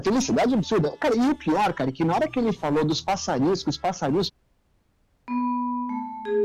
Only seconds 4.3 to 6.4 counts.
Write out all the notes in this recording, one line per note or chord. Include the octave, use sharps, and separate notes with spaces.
B3
A3
G#4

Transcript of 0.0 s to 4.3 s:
felicidade absurda. Cara, e o pior, cara, é que na hora que ele falou dos passarinhos, que os passarinhos